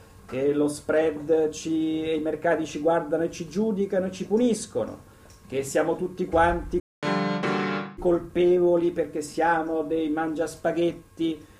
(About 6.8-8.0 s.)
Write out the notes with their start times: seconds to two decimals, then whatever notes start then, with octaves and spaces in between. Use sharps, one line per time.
7.03 D3 F3 G3
7.43 A#2 D3 E3 G3 C#4 F#4